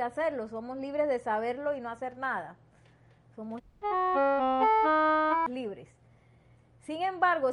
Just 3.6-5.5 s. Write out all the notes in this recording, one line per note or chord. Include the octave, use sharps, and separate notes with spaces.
G#4
F#4
C#4
C4
A4
D#4
E4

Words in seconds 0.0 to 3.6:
de hacerlo, somos libres de saberlo y no hacer nada. Somos